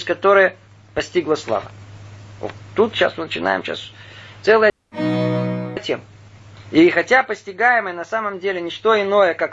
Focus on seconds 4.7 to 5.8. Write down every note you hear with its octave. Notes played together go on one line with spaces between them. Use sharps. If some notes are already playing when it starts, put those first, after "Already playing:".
B2 F#3 B3 D#4